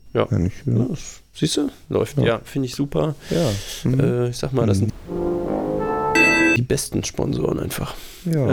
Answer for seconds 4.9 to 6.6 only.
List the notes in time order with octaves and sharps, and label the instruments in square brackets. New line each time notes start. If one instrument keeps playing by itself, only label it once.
[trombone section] D2 G2 F3
G#1 G#2
D2 A4
[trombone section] E2 G#2 B2 [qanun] E4 [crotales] G6 B6 E7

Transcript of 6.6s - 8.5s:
die besten Sponsoren einfach. ja.